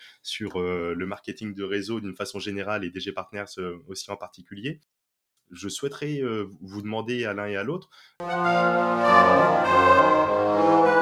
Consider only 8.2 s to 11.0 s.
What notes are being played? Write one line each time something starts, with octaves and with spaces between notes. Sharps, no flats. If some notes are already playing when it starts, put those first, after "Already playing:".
Already playing: F3
F#5
A#2 F5
F3
F#2 D5
D#3
F#2 C5
D#3
G#2
E3
B4